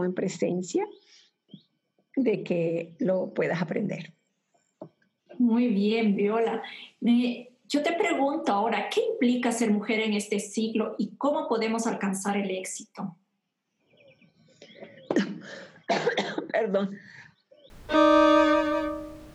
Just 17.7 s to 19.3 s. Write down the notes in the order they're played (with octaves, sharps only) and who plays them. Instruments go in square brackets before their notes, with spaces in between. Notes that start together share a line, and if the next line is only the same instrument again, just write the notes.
[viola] D#4 D5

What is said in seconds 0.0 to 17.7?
en presencia, de que lo puedas aprender. Muy bien, Viola. yo te pregunto ahora, ¿qué implica ser mujer en este siglo y cómo podemos alcanzar el éxito? Perdón.